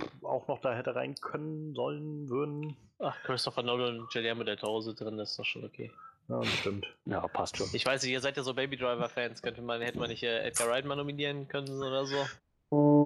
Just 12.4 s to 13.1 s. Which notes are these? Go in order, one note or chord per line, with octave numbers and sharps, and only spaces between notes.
D3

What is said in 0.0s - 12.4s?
auch noch da hätte rein können, sollen, würden? Ach, Christopher Nolan und Guillermo del Toro sind drin, das ist doch schon okay. Ja, stimmt. Ja, passt schon. Ich weiß nicht, ihr seid ja so Baby Driver-Fans. Könnte man, hätte man nicht äh, Edgar Wright mal nominieren können oder so?